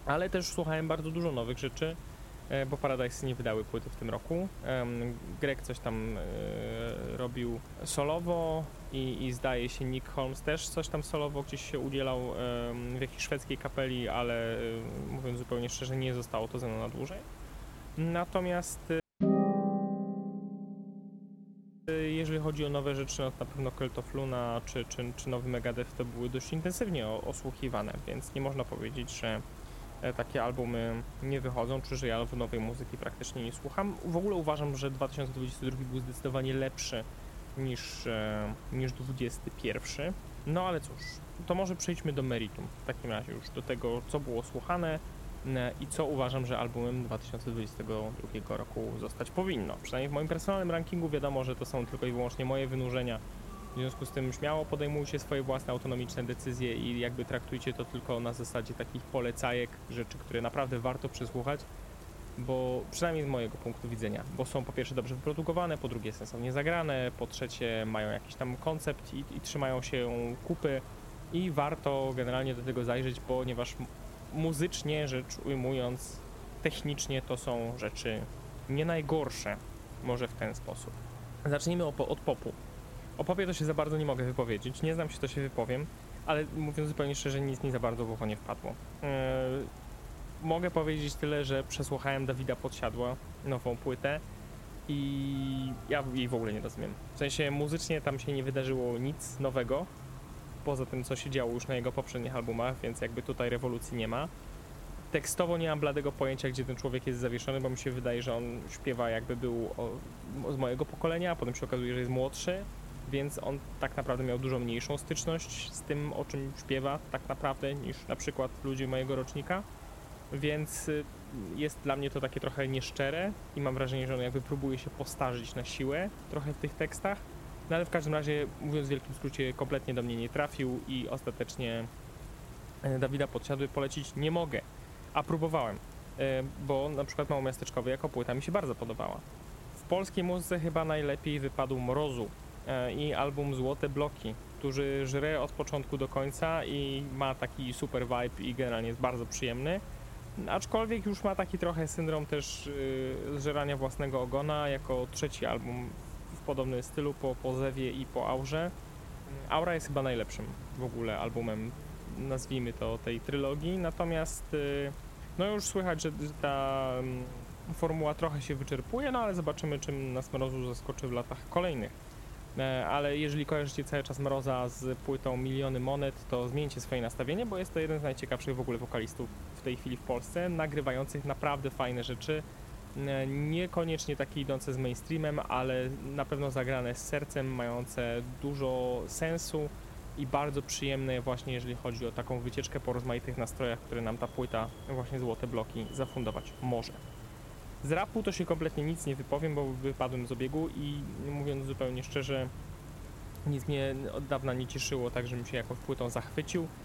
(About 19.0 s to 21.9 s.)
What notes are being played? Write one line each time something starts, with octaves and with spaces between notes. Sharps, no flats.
E3 G3 G#3 C4 G4 D#5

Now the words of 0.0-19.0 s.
Ale też słuchałem bardzo dużo nowych rzeczy. E, bo Paradise nie wydały płyty w tym roku. Greg coś tam e, robił solowo i, i zdaje się Nick Holmes też coś tam solowo gdzieś się udzielał w jakiejś szwedzkiej kapeli, ale e, mówiąc zupełnie szczerze nie zostało to ze mną na dłużej. Natomiast